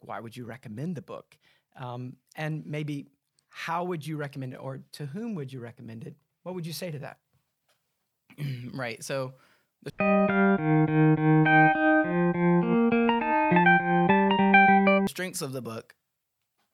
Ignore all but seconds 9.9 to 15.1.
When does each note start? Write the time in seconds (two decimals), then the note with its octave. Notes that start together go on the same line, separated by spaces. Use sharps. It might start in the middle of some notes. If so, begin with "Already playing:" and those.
10.00 G3 D#5
10.29 G3 F5
10.58 D#3
10.88 D#3
11.17 D#3
11.45 D#4 G5
11.75 D#4
12.04 F3
12.34 F3
12.63 A#3
12.92 A#3
13.09 A#5
13.21 D#4 A5
13.51 F3
13.56 A5
13.66 G5
13.80 F3
14.09 G3 A5
14.31 A#5
14.39 G3
14.54 G5
14.68 G3
14.87 D5